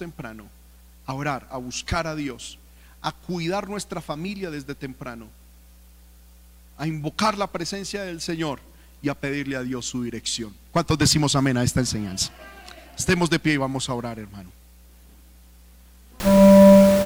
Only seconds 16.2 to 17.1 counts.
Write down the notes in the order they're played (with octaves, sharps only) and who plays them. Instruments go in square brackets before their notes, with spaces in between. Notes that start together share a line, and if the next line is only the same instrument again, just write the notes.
[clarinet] G3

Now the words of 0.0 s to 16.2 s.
temprano, a orar, a buscar a Dios, a cuidar nuestra familia desde temprano, a invocar la presencia del Señor y a pedirle a Dios su dirección. ¿Cuántos decimos amén a esta enseñanza? Estemos de pie y vamos a orar, hermano.